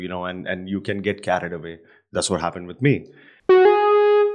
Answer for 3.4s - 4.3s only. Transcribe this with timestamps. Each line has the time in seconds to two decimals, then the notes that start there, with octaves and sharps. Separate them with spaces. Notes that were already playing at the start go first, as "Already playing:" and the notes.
3.49 F#4
3.65 G#4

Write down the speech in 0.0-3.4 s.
You know, and and you can get carried away. That's what happened with me.